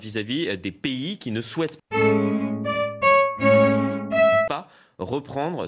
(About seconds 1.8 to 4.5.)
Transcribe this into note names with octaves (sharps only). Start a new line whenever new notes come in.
A2 G#3 C#4 A4
D5
C#5
A2 G#3 C#4 C#5
E5